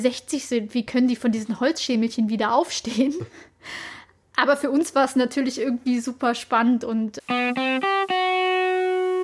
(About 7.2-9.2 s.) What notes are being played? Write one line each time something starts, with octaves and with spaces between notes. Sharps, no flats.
B3
C4
G4
F#4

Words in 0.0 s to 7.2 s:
60 sind, wie können die von diesen Holzschemelchen wieder aufstehen? Aber für uns war es natürlich irgendwie super spannend und